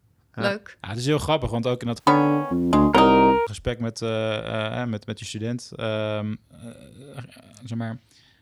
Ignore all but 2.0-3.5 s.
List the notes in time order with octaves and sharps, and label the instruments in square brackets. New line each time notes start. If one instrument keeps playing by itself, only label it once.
[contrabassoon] D3 [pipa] D#3 B3 C#4
[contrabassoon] F2
[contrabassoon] D2 [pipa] G#3
[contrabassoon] C2 [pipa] F#3 D#4 [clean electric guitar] A#4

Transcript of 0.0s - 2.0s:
Ja. leuk. Ja, het is heel grappig, want ook in dat